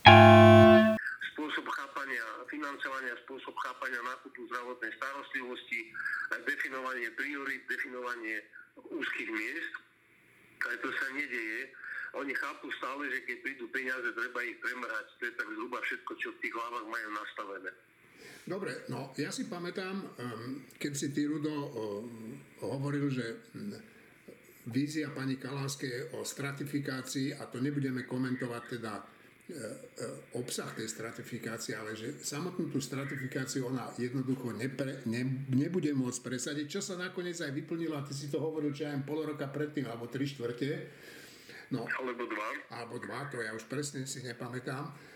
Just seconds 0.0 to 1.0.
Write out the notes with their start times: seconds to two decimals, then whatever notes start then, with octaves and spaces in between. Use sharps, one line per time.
0.07 G#2 A3 F4 G5 G#5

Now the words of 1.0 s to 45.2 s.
Spôsob chápania, financovania, spôsob chápania nákupu zdravotnej starostlivosti, definovanie priorit, definovanie úzkých miest. Ale to sa nedieje. oni chápu stále, že keď prídu peniaze, treba ich premrhať. To je tak zhruba všetko, čo v tých hlavách majú nastavené. Dobre, no ja si pamätám, um, keď si ty, Rudo, hovoril, že mm, vízia pani Kaláskej o stratifikácii, a to nebudeme komentovať teda e, e, obsah tej stratifikácie, ale že samotnú tú stratifikáciu ona jednoducho nepre, ne, nebude môcť presadiť, čo sa nakoniec aj vyplnilo, a ty si to hovoril, čo aj pol roka predtým, alebo tri štvrte. No, alebo dva. Alebo dva, to ja už presne si nepamätám.